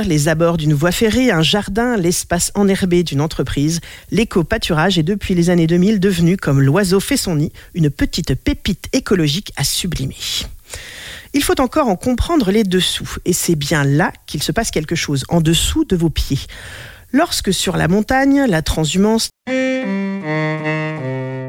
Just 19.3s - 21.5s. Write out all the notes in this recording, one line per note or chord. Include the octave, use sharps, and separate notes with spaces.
C4
G3
D#3
D#3
C3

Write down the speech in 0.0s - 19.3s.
les abords d'une voie ferrée, un jardin, l'espace enherbé d'une entreprise, l'éco-pâturage est depuis les années 2000 devenu, comme l'oiseau fait son nid, une petite pépite écologique à sublimer. Il faut encore en comprendre les dessous, et c'est bien là qu'il se passe quelque chose, en dessous de vos pieds. Lorsque sur la montagne, la transhumance